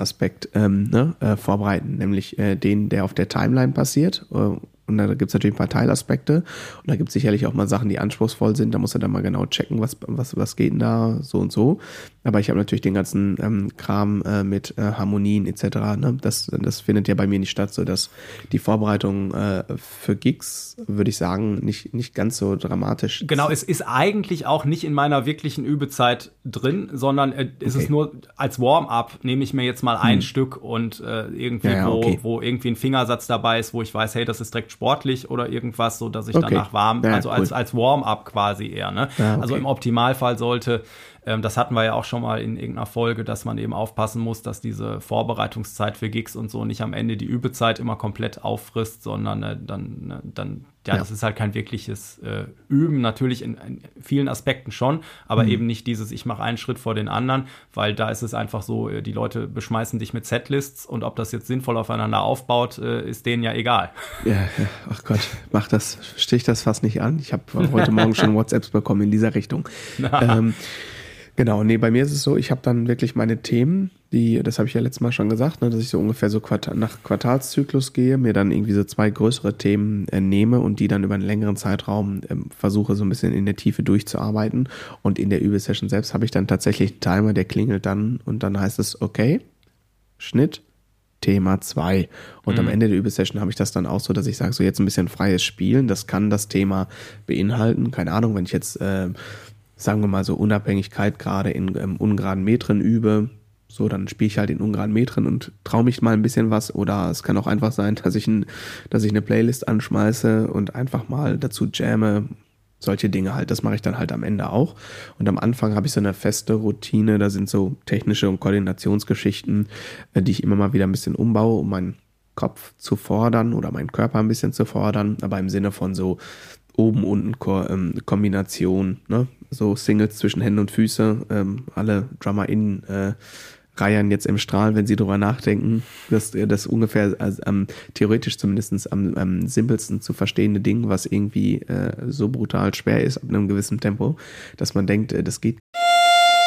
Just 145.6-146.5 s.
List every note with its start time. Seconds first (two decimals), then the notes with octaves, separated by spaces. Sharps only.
145.78 F5